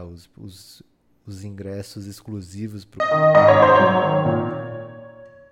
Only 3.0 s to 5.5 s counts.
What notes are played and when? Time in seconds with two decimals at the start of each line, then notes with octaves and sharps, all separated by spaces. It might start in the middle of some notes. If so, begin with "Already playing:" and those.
Already playing: D#5
3.11 D#3
3.34 G#2 D#5
3.48 C#5
3.57 G#2
3.62 C5
3.76 F#3 C#5
4.02 D#3
4.25 A#2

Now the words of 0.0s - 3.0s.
os, os, os ingressos exclusivos